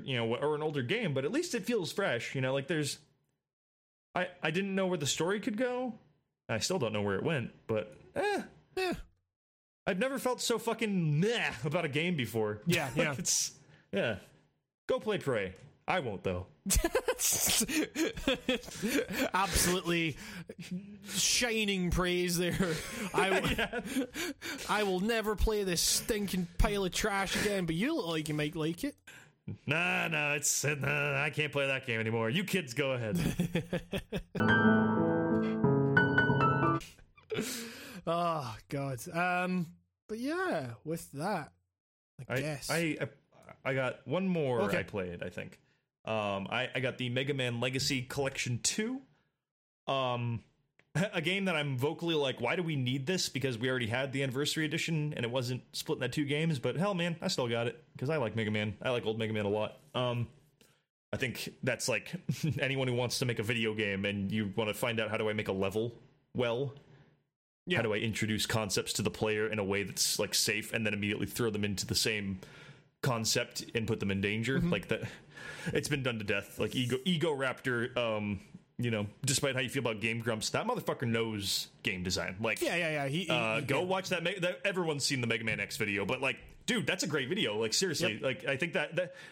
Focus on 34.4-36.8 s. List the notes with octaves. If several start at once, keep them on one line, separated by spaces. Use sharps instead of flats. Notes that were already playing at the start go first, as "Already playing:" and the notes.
Already playing: A2 E3 D6 E6 F#6
G6
A3
E3
A3
C#3
C#3 F#6
F#6
C#3
E6
E4 D6